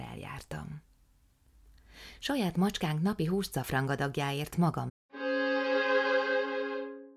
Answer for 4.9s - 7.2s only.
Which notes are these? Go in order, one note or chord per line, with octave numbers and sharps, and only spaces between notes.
C#4 G#4 C5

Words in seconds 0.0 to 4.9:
eljártam. Saját macskánk napi húscafrangadagjáért magam